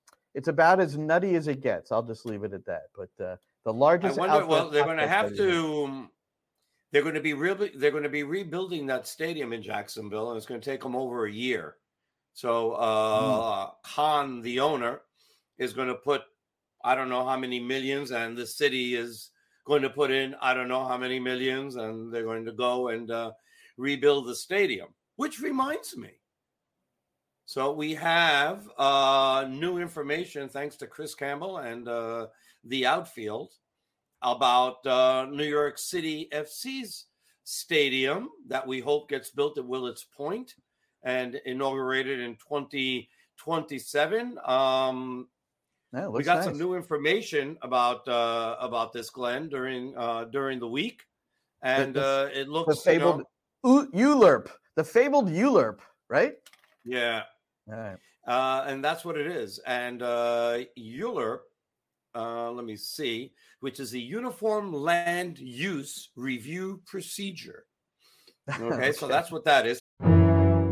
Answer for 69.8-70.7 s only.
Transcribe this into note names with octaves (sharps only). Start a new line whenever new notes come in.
F#2 E3